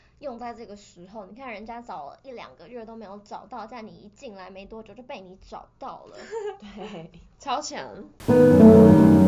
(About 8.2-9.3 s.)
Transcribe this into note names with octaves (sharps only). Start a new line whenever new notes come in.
D#3 B3
F#2
A3
D#3
G3
F#2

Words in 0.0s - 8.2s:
用在这个时候。嗯。你看人家找了一两个月都没有找到，在你一进来没多久就被你找到了。对，超强。